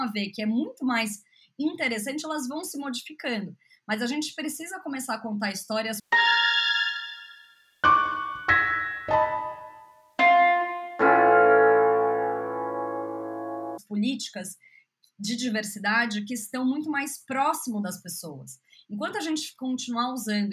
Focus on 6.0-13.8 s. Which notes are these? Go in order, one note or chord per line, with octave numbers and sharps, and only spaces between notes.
A#5 F6 G#6 A6
C#6 D6 F#6
E6 G#6 A#6 B6
D#5 A5 B5
F4
A2 E3 C#4 F4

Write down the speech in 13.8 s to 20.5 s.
políticas de diversidade que estão muito mais próximo das pessoas. Enquanto a gente continuar usando,